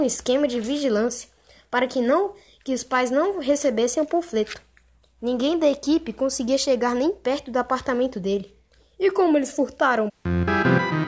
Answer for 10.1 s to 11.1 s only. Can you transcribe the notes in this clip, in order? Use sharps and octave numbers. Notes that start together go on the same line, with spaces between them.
F2
G3 E4 G#4
C3 F3 G3 B3
B5
D#3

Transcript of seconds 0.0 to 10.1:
um esquema de vigilância para que não que os pais não recebessem o panfleto. Ninguém da equipe conseguia chegar nem perto do apartamento dele. E como eles furtaram